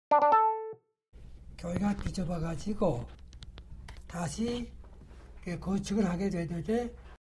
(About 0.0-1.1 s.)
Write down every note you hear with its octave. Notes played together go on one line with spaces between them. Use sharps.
D4
D4
A4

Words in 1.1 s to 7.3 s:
교회가 뒤집어 가지고 다시 건축을 하게 됐는데